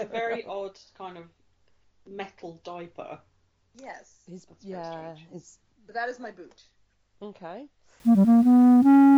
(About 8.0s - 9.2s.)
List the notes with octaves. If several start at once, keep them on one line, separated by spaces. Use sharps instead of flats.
A#3
G3
A#3
B3
C#4